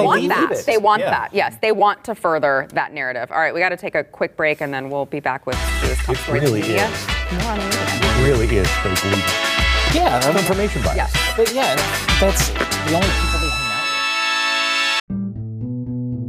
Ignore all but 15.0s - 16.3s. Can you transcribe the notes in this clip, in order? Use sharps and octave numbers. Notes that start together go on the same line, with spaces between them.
A2 G3
A2
B2
B2
A2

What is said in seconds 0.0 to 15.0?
want that. it. They want Yeah. that. Yes, they want to further that narrative. All right, we got to take a quick break and then we'll be back with this top It the really media. is. More on the media. It really is. They believe it. Yeah, I mean, Confirmation bias. Yes. but yeah, that's the only people they hang out.